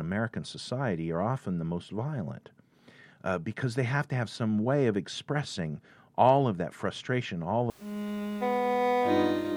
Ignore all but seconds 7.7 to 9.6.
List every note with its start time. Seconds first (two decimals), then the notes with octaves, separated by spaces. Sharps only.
7.82 G#3
8.42 B3
9.02 G2 D#4 F4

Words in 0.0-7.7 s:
American society are often the most violent uh, because they have to have some way of expressing all of that frustration, all